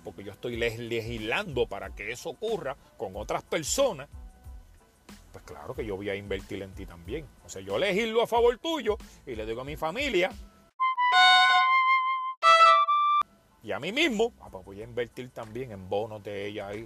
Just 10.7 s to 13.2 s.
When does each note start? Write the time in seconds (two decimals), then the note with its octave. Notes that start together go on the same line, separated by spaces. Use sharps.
10.80 C6
10.97 B5
11.13 F#5 C6
12.43 E5 D6
12.55 E6
12.66 D6
12.88 D6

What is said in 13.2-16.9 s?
y a mí mismo, ah, pues voy a invertir también en bonos de ella ahí,